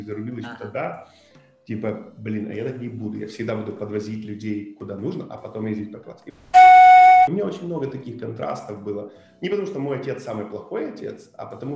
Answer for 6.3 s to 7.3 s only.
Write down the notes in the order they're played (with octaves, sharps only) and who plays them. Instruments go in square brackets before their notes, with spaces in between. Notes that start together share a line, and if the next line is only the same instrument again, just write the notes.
[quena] F#5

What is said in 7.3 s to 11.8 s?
у меня очень много таких контрастов было. Не потому что мой отец самый плохой отец, а потому